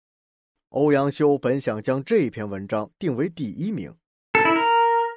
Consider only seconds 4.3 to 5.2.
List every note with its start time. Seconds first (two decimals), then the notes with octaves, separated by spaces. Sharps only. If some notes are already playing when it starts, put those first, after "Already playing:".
4.35 A4
4.45 E4
4.56 A#4